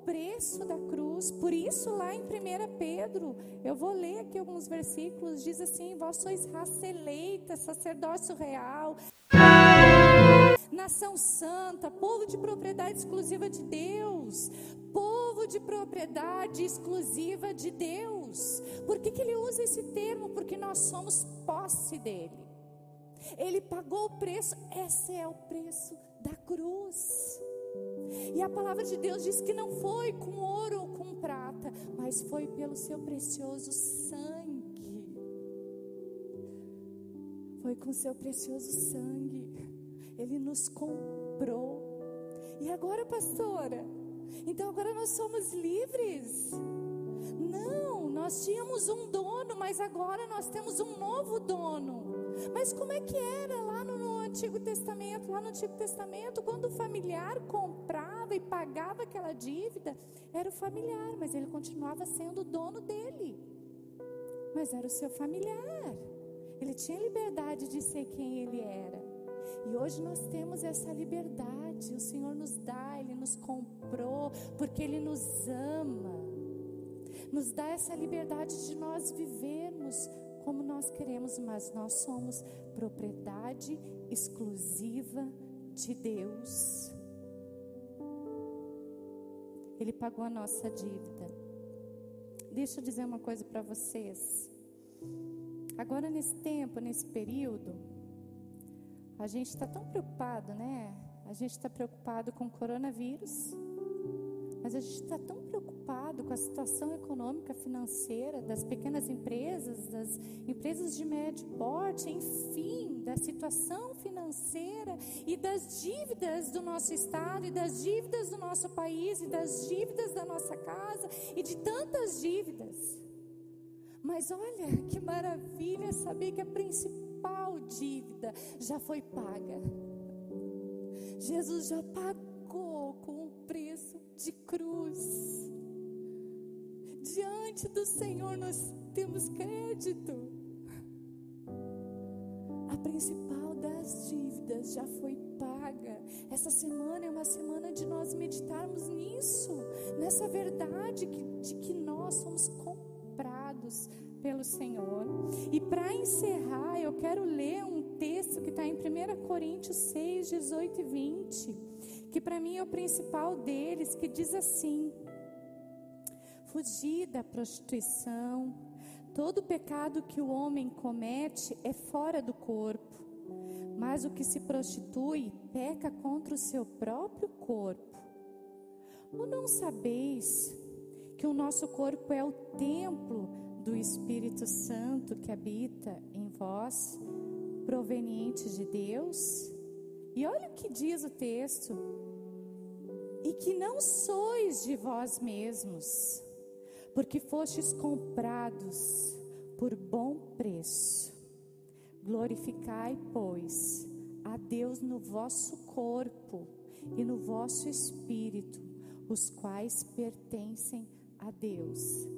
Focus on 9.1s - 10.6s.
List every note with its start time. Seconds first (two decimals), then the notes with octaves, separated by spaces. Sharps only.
9.33 G2 E3 E4 F#4 C#5 F#5
9.76 G#1 C#3 F4 C5
10.17 A2 E3 B4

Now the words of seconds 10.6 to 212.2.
nação santa, povo de propriedade exclusiva de Deus, povo de propriedade exclusiva de Deus. Por que, que ele usa esse termo? Porque nós somos posse dele. Ele pagou o preço, esse é o preço da cruz. E a palavra de Deus diz que não foi com ouro ou com prata, mas foi pelo seu precioso sangue. Foi com seu precioso sangue. Ele nos comprou. E agora, pastora, então agora nós somos livres. Não, nós tínhamos um dono, mas agora nós temos um novo dono. Mas como é que era lá no, Antigo Testamento? Lá no Antigo Testamento, quando o familiar comprava e pagava aquela dívida, era o familiar, mas ele continuava sendo o dono dele. Mas era o seu familiar. Ele tinha liberdade de ser quem ele era. E hoje nós temos essa liberdade. O Senhor nos dá, Ele nos comprou, porque Ele nos ama. Nos dá essa liberdade de nós vivermos como nós queremos, mas nós somos propriedade exclusiva de Deus. Ele pagou a nossa dívida. Deixa eu dizer uma coisa para vocês. Agora, nesse tempo, nesse período, a gente está tão preocupado, né? A gente está preocupado com o coronavírus, mas a gente está tão preocupado com a situação econômica, financeira das pequenas empresas, das empresas de médio porte, enfim, da situação financeira e das dívidas do nosso estado e das dívidas do nosso país e das dívidas da nossa casa e de tantas dívidas. Mas olha que maravilha saber que a principal dívida já foi paga. Jesus já pagou com o preço de cruz. Diante do Senhor nós temos crédito. A principal das dívidas já foi paga. Essa semana é uma semana de nós meditarmos nisso, nessa verdade que, de que nós somos comprados pelo Senhor. E para encerrar, eu quero ler um texto que está em 1 Coríntios 6, 18 e 20, que para mim é o principal deles, que diz assim: Fugir da prostituição, Todo pecado que o homem comete é fora do corpo, mas o que se prostitui peca contra o seu próprio corpo. Ou não sabeis que o nosso corpo é o templo do Espírito Santo que habita em vós, proveniente de Deus? E olha o que diz o texto: e que não sois de vós mesmos porque fostes comprados por bom preço. Glorificai, pois, a Deus no vosso corpo e no vosso espírito, os quais pertencem a Deus.